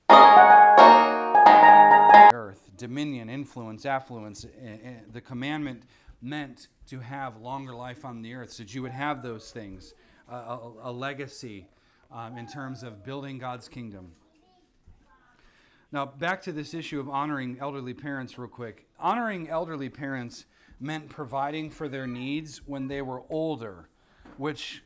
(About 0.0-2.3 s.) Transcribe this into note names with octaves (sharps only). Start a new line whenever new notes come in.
G#3 C#4 A#4 D#5 A#5
G#5
F#5
G#5
A#3 D#4 F#4 A#4 C#5
G#5
D#3 G#3 A#5
A#5
G#5
A#5
G#5
G#3 A#5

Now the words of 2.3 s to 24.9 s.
earth. Dominion, influence, affluence. Eh, eh, the commandment meant to have longer life on the earth, so that you would have those things, a, a, a legacy um, in terms of building God's kingdom. Now, back to this issue of honoring elderly parents, real quick. Honoring elderly parents meant providing for their needs when they were older which